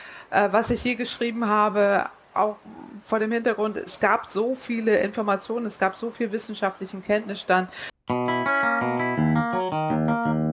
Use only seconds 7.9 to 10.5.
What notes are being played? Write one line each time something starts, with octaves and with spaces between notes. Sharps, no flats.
B2
E4
C#4
A#3
B2
E4
D#2
A#3
F#3
D#3
D#2
A#3
D#2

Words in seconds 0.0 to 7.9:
äh, was ich je geschrieben habe, auch vor dem Hintergrund, es gab so viele Informationen, es gab so viel wissenschaftlichen Kenntnisstand